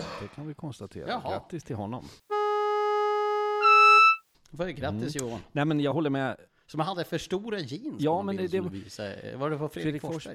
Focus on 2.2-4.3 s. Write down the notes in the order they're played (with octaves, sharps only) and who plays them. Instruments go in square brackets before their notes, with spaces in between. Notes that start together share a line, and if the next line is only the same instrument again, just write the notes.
[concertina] G#4
[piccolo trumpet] E6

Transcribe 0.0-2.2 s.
Det kan vi konstatera. Jaha. Grattis till honom.